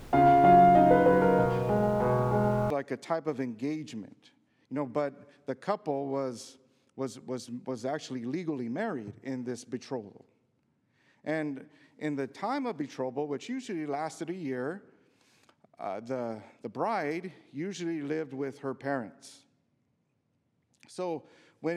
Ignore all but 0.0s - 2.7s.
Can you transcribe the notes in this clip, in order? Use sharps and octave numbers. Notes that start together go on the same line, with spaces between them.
C#3 F4 F5
F#3 F4 F5
C#3 D#4 D#5
B4
F#3 B4
A#4
B2
G#3
B2
G#3